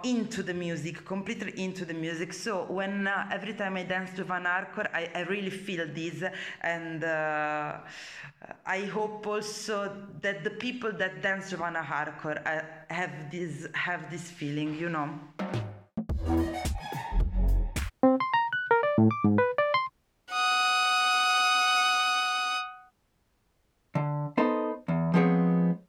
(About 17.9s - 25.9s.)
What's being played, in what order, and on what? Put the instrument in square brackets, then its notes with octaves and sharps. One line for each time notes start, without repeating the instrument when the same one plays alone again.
[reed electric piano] C4
C6
A#5
F#6
A#4
D5
A2
D6
G#2
B4
D5
C6
[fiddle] F#5 D#6
[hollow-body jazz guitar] D3
B3 D#4 A4 C5
E2
F3 G#3 B3 C4 G#4 C#5